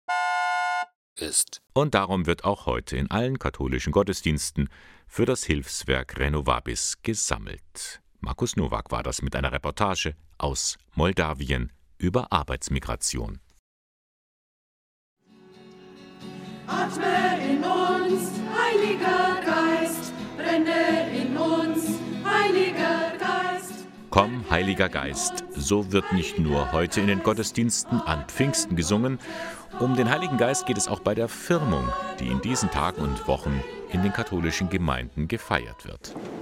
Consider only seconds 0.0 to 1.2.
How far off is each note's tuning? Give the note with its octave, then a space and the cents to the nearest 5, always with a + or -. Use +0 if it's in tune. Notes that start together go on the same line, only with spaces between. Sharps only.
F#5 -45 A5 +0 C6 -25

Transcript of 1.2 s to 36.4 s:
ist. Und darum wird auch heute in allen katholischen Gottesdiensten für das Hilfswerk Renovabis gesammelt. Markus Nowak war das mit einer Reportage aus Moldawien über Arbeitsmigration. Atme in uns, Heiliger Geist, brenne in uns, Heiliger Geist. Komm, Heiliger Geist, so wird nicht nur heute in den Gottesdiensten an Pfingsten gesungen, um den Heiligen Geist geht es auch bei der Firmung, die in diesen Tagen und Wochen in den katholischen Gemeinden gefeiert wird.